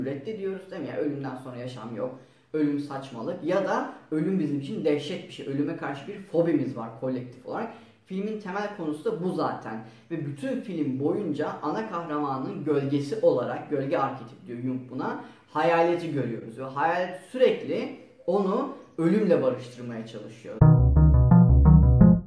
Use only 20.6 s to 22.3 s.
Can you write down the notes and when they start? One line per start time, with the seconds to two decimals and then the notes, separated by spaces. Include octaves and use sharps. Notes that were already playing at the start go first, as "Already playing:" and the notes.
20.61 B2 D#3
20.79 C#2
20.96 C#2 D#3
21.14 B2
21.31 B2 F3
21.49 C#2
21.65 C#2 D#3 F#3
21.83 B2
22.00 G#1 F3 G#3